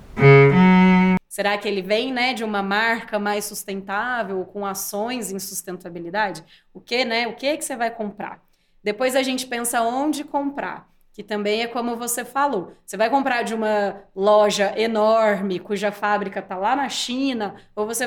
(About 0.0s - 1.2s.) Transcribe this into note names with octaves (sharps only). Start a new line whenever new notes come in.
C#3
F#3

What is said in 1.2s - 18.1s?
Será que ele vem né, de uma marca mais sustentável, com ações em sustentabilidade? O que, né? O que, que você vai comprar? Depois a gente pensa onde comprar que também é como você falou. Você vai comprar de uma loja enorme, cuja fábrica está lá na China, ou você